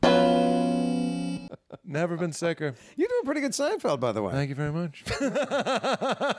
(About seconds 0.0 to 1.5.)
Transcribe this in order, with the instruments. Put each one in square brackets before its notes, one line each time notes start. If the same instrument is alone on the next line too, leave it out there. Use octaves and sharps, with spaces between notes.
[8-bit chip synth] F3 C#4 [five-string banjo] F#3 F4 B4 [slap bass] B3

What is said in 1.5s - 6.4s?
Never been sicker. You do a pretty good Seinfeld, by the way. Thank you very much.